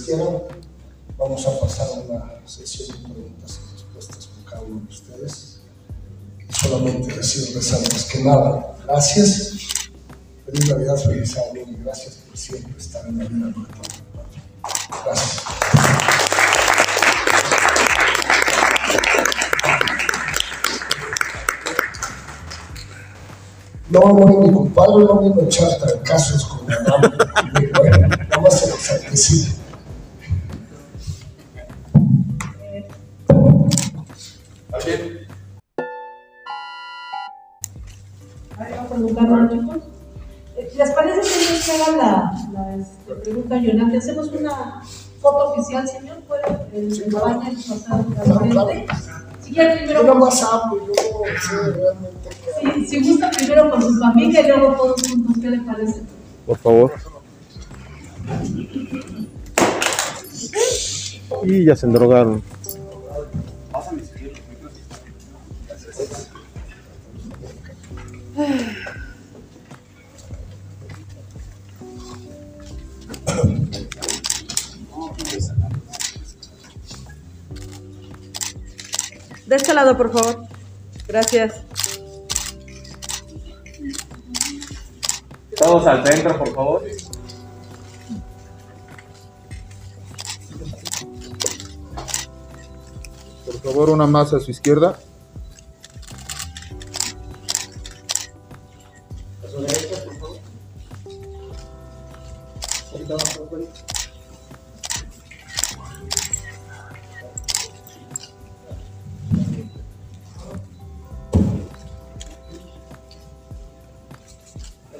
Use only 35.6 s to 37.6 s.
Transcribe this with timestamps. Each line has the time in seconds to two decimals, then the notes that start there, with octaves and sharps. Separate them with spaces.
35.78 B4 A5
36.46 G#5 B5 C6 F6
37.13 G5 G#5